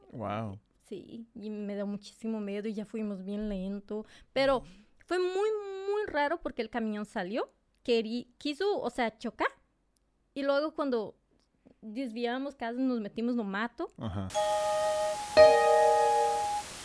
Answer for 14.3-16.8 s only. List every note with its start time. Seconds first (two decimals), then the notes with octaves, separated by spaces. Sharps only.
14.35 D#5 G#5
15.37 A#4 D5 D#5 G5 G#5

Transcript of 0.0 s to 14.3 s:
Wow. Sí, y me dio muchísimo miedo y ya fuimos bien lento. Pero fue muy, muy raro porque el camión salió, quiso, o sea, chocar. Y luego cuando desviamos, casi nos metimos no mato,